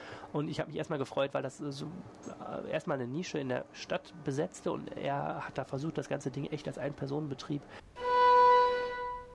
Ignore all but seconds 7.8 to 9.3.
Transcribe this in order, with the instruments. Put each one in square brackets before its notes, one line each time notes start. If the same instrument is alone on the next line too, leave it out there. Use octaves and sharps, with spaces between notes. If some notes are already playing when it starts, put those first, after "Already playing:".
[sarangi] B4